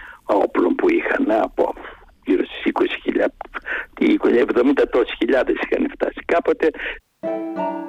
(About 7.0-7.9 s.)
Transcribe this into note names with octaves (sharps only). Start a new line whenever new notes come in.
E4 A4 G5
D4 E4 A5 A#5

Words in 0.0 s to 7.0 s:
όπλων που είχαν από γύρω στις 20.000, 70 τόσες χιλιάδες είχαν φτάσει κάποτε.